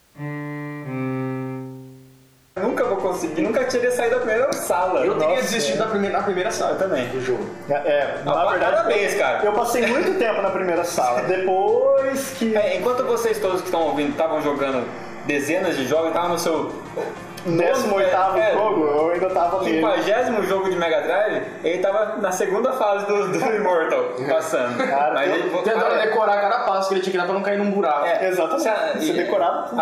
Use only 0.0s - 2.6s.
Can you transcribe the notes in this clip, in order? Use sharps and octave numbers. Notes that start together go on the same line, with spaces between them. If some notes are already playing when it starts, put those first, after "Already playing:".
D3
C3